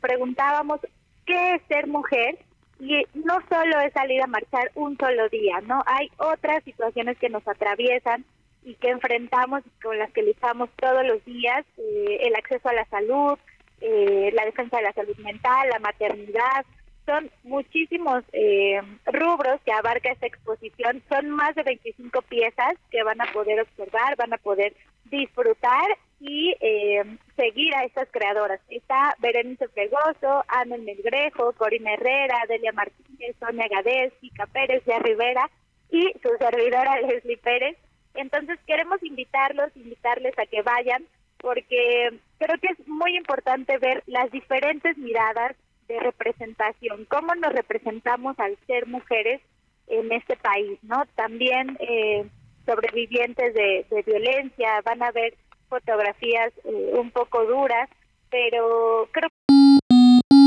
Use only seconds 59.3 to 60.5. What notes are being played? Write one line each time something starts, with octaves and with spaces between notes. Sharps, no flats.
C#4
B3
C#4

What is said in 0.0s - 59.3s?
preguntábamos qué es ser mujer y no solo es salir a marchar un solo día, ¿no? Hay otras situaciones que nos atraviesan y que enfrentamos con las que luchamos todos los días, eh, el acceso a la salud, eh, la defensa de la salud mental, la maternidad, son muchísimos eh, rubros que abarca esta exposición, son más de 25 piezas que van a poder observar, van a poder disfrutar y eh, seguir a estas creadoras. Está Berenice Fregoso, Ana Melgrejo, Corina Herrera, Delia Martínez, Sonia Gadez, Kika Pérez, ya Rivera y su servidora Leslie Pérez. Entonces queremos invitarlos, invitarles a que vayan porque creo que es muy importante ver las diferentes miradas de representación, cómo nos representamos al ser mujeres en este país, ¿no? También eh, sobrevivientes de, de violencia, van a ver fotografías eh, un poco duras, pero creo